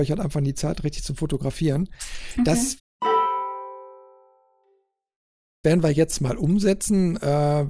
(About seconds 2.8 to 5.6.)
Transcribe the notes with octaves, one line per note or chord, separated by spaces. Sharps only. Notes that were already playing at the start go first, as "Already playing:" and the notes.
G4 A4 C5 B5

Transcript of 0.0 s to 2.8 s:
ich hatte einfach nie Zeit, richtig zu fotografieren. Okay. Das